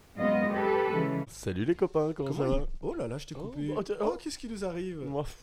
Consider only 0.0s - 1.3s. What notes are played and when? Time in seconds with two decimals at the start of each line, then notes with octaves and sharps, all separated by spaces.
0.16 F#2 G#3 B3 F4 D#5
0.50 G4 A4 B4
0.90 C#3 E3 G#3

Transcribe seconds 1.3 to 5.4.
Salut les copains, comment, ça il- va Oh là là, je t'ai Oh, coupé. oh, Oh, oh. qu'est-ce qui nous arrive Moi,